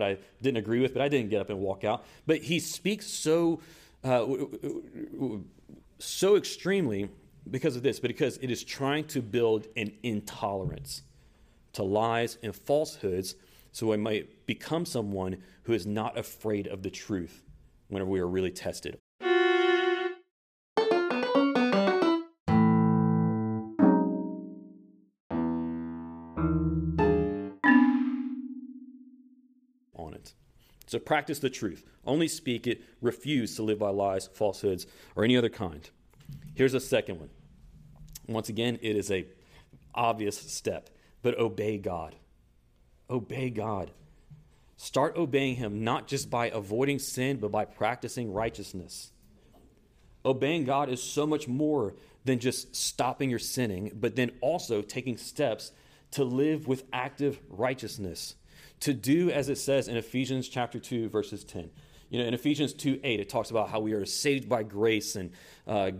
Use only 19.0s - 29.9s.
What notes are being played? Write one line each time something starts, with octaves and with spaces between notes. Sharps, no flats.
F4 F#4
A4
F4
B3
B4
C#4
B3
G3
F#4
E4
A2 E3
F#3 G#3 C4 C#4 D#4
E2
D#2 D#3 E3
G2 G#4 A5
B3 C4 D4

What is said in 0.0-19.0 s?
I didn't agree with, but I didn't get up and walk out. But he speaks so uh, so extremely because of this, because it is trying to build an intolerance to lies and falsehoods, so I might become someone who is not afraid of the truth whenever we are really tested